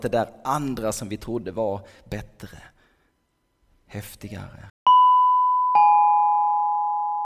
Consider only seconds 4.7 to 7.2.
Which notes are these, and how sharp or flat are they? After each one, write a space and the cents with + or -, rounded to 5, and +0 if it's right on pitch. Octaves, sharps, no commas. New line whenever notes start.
B5 +20
G#5 +5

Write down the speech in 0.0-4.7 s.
det där andra som vi trodde var bättre, häftigare,